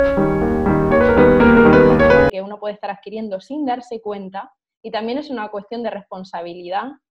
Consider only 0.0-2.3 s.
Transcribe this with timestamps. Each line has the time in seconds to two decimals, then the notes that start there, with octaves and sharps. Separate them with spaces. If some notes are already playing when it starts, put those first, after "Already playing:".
Already playing: C#4 C#5
0.17 D#3 G3
0.41 D#2
0.66 D#3 G3
0.90 D#2 C#5
1.01 B4
1.09 A#4
1.16 D#3 G3 B3 B4
1.40 D#2 A#3 A#4
1.57 A#3 A#4
1.65 D#3 G3
1.73 B3 B4
1.90 D#2
1.99 C#5
2.10 C#3 B4